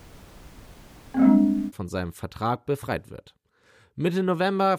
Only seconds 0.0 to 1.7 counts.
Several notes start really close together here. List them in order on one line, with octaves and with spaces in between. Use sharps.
C4 A#3 G3 G#3 D4